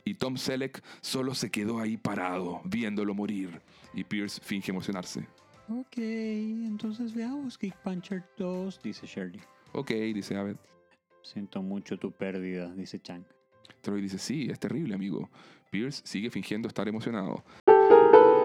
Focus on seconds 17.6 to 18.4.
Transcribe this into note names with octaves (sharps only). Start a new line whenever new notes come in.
G4 A4
G#4 A#4
A4 B4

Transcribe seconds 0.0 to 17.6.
Y Tom Selleck solo se quedó ahí parado, viéndolo morir. Y Pierce finge emocionarse. ok, entonces veamos Kick Puncher 2, dice Shirley. Ok, dice Abed. Siento mucho tu pérdida, dice Chang. Troy dice, sí, es terrible, amigo. Pierce sigue fingiendo estar emocionado.